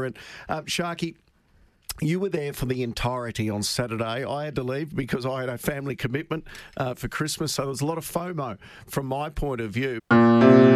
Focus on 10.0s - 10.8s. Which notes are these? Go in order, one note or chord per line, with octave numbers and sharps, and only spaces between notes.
A#2
C3